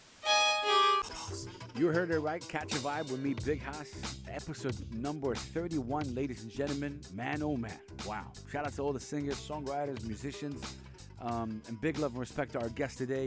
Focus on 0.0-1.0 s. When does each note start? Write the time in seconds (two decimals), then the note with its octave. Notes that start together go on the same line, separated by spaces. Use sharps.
0.24 D#5 G#5
0.64 G4 G#4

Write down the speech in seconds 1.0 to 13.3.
Pulse. You heard it right. Catch a Vibe with me, Big Hass. Episode number 31, ladies and gentlemen. Man, oh man. Wow. Shout out to all the singers, songwriters, musicians. Um, and big love and respect to our guest today.